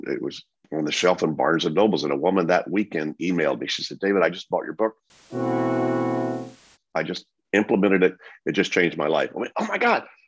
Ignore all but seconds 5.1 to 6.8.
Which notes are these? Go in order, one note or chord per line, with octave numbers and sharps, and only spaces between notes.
B2 E3 A3 C4 E4 F#4